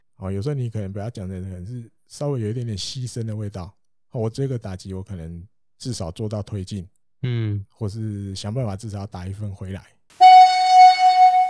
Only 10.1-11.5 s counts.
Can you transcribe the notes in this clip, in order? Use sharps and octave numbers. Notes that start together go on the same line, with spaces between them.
F#5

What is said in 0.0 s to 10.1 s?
哦，有时候你可能不要讲的可能是稍微有一点点牺牲的味道。我这个打击我可能至少做到推进，嗯，或是想办法至少要打一分回来